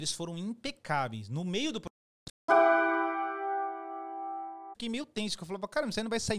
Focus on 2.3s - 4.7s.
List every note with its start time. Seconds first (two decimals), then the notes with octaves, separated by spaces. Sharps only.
2.48 E4 G4 F#5 D6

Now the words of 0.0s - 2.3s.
eles foram impecáveis. No meio do processo, eu